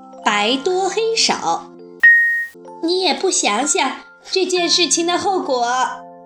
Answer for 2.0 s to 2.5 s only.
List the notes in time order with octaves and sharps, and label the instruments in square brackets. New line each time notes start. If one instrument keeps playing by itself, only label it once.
[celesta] A#6